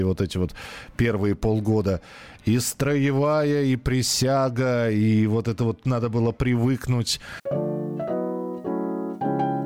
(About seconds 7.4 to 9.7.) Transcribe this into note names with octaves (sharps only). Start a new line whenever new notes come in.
C#5
D3 F3 A3 D4 D5
E5
F#3 B3 E4 D#5
F#3 A3 C#4 E4
C#3 F3 G#3 C#4 E4 G5
G5